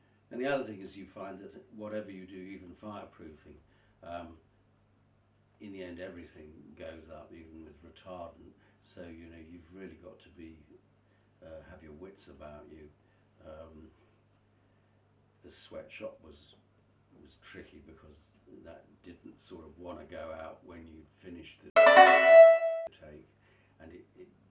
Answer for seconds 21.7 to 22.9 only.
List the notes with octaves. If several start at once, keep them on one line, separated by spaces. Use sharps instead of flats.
E5
D5
F#4
E5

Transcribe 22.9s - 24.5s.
take, and it, it